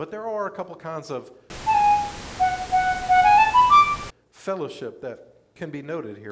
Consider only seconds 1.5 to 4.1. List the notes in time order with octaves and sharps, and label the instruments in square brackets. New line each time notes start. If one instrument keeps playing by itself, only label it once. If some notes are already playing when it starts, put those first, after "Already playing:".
[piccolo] A5
G#5
F#5
F#5
F#5
G#5
A5
B5
D6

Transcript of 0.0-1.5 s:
But there are a couple kinds of